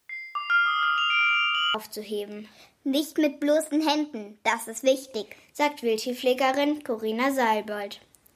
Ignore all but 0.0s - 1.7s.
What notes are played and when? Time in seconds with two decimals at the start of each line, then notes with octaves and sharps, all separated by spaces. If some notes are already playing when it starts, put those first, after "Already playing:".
0.09 C7
0.35 D6
0.50 F6
0.66 D#6
0.83 F6
0.98 F7
1.10 D7
1.40 G7
1.55 F#7